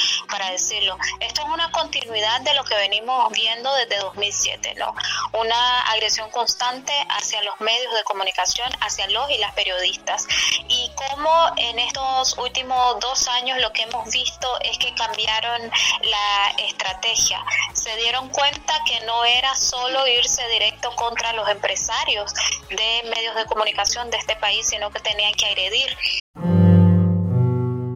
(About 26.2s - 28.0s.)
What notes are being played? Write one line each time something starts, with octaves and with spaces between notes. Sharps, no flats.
G2 F3
B2